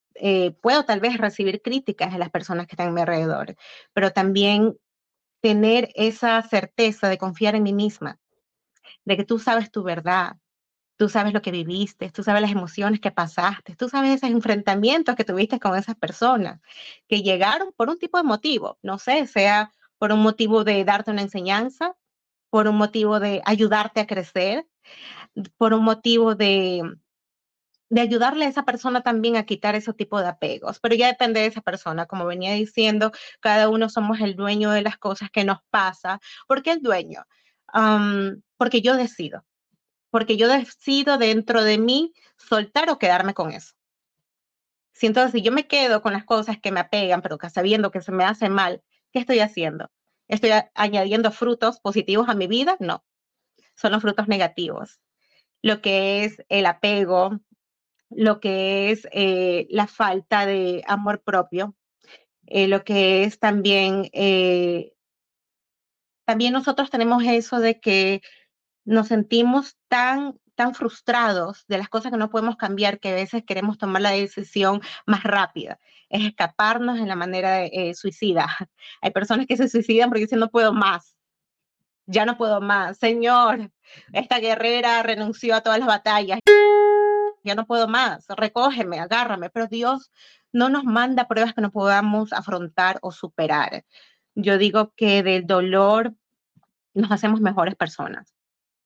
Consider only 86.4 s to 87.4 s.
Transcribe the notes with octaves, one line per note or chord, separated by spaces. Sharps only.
G#4